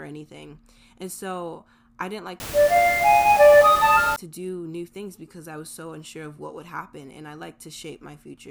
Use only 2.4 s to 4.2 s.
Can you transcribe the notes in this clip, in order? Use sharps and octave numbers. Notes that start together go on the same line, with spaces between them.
D5
F5
G#5
G#5
D5
D#6
A5
F6